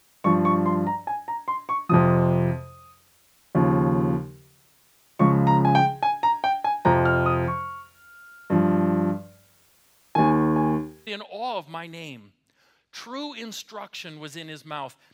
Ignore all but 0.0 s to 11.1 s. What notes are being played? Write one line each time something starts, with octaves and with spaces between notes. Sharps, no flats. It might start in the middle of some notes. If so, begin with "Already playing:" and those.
G2 F3 C#6
C#6
C6
A#5
G#5
A#5
C6
C#6
F2 C3 F3 D#6
D#2 C#3 F3
C#2 C#3 F3 C#6
A#5
G#5
G5
G#5
A#5
G5
G#5
F2 C3 F3 A#5
F6
D#6
C#6
G2 F3
D#2 D#3 G#5
G#5